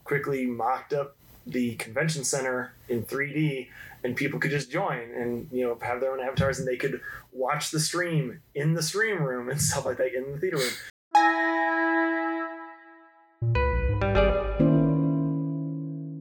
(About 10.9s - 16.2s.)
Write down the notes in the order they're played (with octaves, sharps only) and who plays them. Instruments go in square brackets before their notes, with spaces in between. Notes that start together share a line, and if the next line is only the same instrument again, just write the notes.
[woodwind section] E4 [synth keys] G#5 A#6
[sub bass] A#2
[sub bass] C#2 [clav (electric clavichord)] B4
[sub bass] A#1
G#2
[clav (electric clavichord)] G3
[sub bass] G#1 [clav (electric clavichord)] G3 G#4 D5
[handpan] D#3 A#3 C#4 E4 C5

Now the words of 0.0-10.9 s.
quickly mocked up the convention center in 3D, and people could just join and you know have their own avatars, and they could watch the stream in the stream room and stuff like that in the theater room.